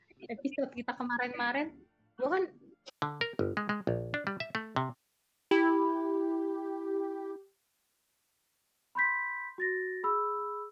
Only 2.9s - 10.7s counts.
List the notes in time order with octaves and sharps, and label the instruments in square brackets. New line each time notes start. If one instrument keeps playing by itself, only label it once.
[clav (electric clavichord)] D3
A#4
G1
G#3
G#3
A#1
D4
G3
E5
A3
C3
[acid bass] E4 [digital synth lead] G4
[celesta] B5 C6 G6 B6
F#4 A6 A#6
G#4 B5 E6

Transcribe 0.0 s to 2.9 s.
episode kita kemarin-kemarin gue kan